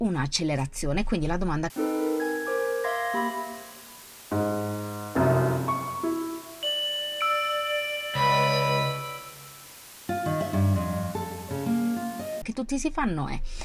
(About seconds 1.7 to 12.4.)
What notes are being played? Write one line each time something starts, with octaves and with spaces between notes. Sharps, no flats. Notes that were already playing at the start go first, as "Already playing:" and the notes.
C4 D#4 A4 B4
A#4
G#5 G#6
A#4 C5 D6 G#6
E5 F5 C6 D6 G#6 A#6
A#3 G4 B5 A#6
G#2
F1 C2 F#2
C#6
E4
D5 F#7
E6 D7
C#2 B4 B5
F4
D#3
E5
G2
F2
A4
C#3
A#3
F4
D#5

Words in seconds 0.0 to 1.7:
un'accelerazione, quindi la domanda